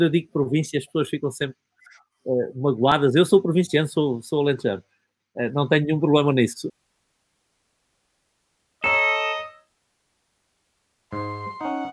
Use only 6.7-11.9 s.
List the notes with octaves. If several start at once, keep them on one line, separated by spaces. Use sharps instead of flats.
A4 C#5 D#5 A#5 E6
G#2 C6
C#4 D#4 F#5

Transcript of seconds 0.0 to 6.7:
eu digo província, as pessoas ficam sempre uh, magoadas. Eu sou provinciano, sou, sou alentejano. Uh, não tenho nenhum problema nisso.